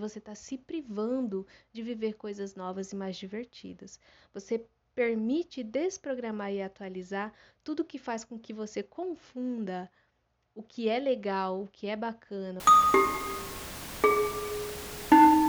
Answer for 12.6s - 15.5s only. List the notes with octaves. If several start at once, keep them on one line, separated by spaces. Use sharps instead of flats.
D#6
G4
G#4
D#4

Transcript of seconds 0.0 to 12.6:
você está se privando de viver coisas novas e mais divertidas. Você permite desprogramar e atualizar tudo que faz com que você confunda o que é legal, o que é bacana,